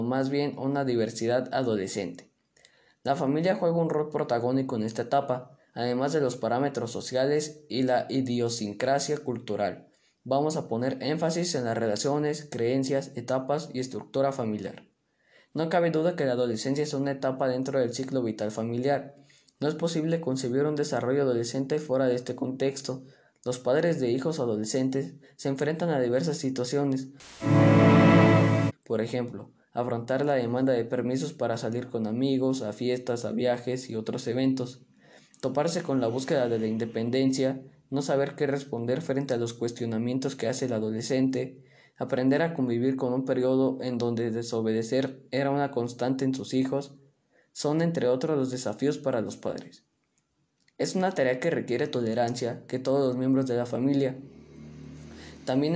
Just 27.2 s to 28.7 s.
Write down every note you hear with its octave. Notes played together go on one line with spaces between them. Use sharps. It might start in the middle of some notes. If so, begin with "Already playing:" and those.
A2 D3 E3 F3 C#4 E4